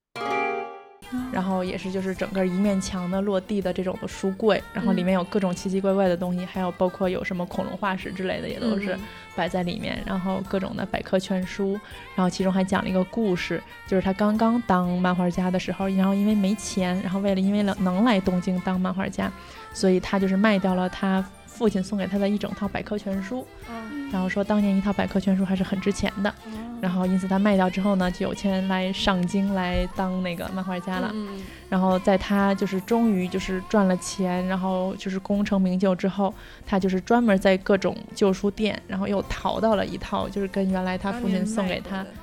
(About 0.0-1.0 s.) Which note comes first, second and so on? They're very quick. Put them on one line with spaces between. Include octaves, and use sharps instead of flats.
A#3 G#4 C#4 G4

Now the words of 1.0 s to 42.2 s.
然后也是就是整个一面墙的落地的这种的书柜，然后里面有各种奇奇怪怪的东西，还有包括有什么恐龙化石之类的也都是嗯摆在里面，然后各种的百科全书，然后其中还讲了一个故事，就是他刚刚当漫画家的时候，然后因为没钱，然后为了因为能能来东京当漫画家，所以他就是卖掉了他父亲送给他的一整套百科全书，嗯然后说当年一套百科全书还是很值钱的，然后因此他卖掉之后呢，就有钱来上京来当那个漫画家了。嗯然后在他就是终于就是赚了钱，然后就是功成名就之后，他就是专门在各种旧书店，然后又淘到了一套就是跟原来他父亲送给他